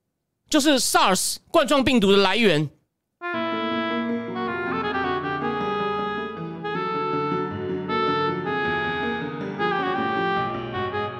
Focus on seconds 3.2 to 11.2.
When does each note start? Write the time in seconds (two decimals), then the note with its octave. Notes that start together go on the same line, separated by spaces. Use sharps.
3.22 F4
3.34 A#2 E4
3.52 A3
3.71 A#2
3.90 A#3
4.09 A#3
4.28 F#3
4.35 F#4
4.47 F1 F4
4.66 F2
4.72 A4
4.83 C3 G#4
4.93 G4
5.03 D3 F#4
5.23 D3 G4
5.41 A#3 G#4
5.61 G3
5.80 G3
5.99 G3
6.17 A3
6.37 E3
6.56 E3
6.64 G#4
6.75 F#3 A4
6.95 D3
7.13 D3
7.32 F#3
7.51 G#2
7.69 F#3
7.89 A#3 A4
8.07 D3
8.27 F3
8.46 C3 G#4
8.65 E2
8.84 E2
9.03 A#3
9.21 D3
9.41 G3
9.59 F3 G#4
9.72 G4
9.79 C#4 F#4
9.94 A2 G4
10.17 F3
10.36 B1
10.54 B1
10.73 G#2 F#4
10.92 G#2 G#4